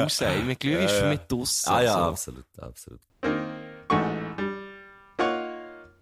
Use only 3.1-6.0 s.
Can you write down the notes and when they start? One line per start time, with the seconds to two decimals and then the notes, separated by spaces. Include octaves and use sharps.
3.23 D#3 A#3 C4
3.90 A1 G#2 A3 F#4 C#6
4.38 G3
5.19 A#3 D#4 F4 C#5 F#5 C#6